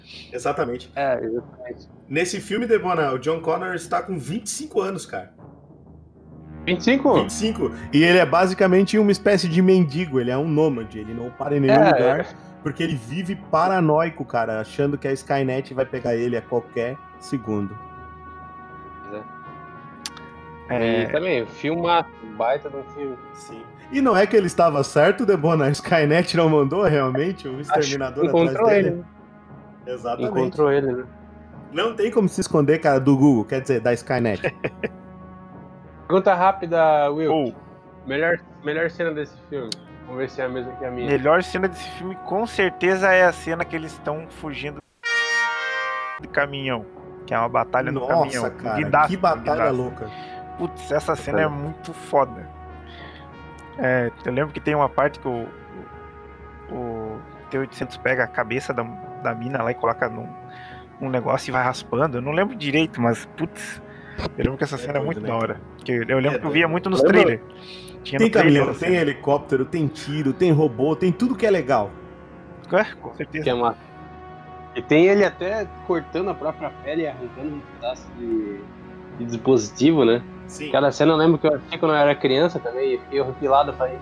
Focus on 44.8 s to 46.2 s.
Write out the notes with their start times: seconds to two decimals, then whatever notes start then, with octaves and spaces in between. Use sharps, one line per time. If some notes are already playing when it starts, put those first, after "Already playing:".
45.04 A#3 D#4 G4 A#4
45.54 C5